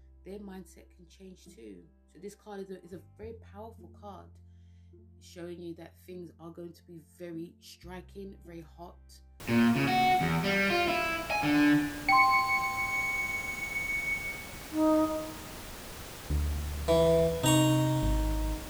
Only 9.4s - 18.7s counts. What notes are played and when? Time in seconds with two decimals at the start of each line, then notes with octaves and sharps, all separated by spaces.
9.49 A#2
9.76 C#3
9.88 F#4
10.21 E2
10.44 G3
10.70 F4
10.88 E4
11.31 G#5
11.43 D3
12.09 G5 C6 C#7
14.72 D#4
16.30 D2
16.88 E3
17.44 C3 D#4 A#5 C#6
18.02 G#1